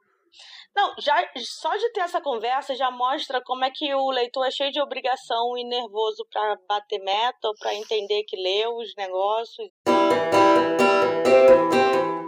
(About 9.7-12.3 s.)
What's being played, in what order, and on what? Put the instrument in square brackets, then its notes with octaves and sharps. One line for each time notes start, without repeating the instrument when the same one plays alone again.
[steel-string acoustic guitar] G3 E4 G4
E3
G3 E4 G4
E3
G3 E4 G4
E3
C4 G4 C5 E5
E3
C4 G4 C5 E5
E3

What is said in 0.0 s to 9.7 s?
Não, já, só de ter essa conversa já mostra como é que o leitor é cheio de obrigação e nervoso pra bater meta, ou pra entender que leu os negócios,